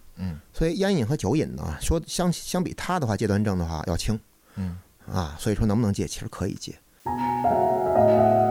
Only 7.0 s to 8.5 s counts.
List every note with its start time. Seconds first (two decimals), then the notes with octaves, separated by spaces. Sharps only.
7.05 B2 G#5 A#5
7.44 F5
7.50 F#3 E5 F#5
7.86 E5
7.95 A2 D#5 F5
8.18 E5 F#5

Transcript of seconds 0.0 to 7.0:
嗯所以烟瘾和酒瘾呢，说相相比它的话，戒断症的话要轻嗯啊。所以说能不能戒，其实可以戒，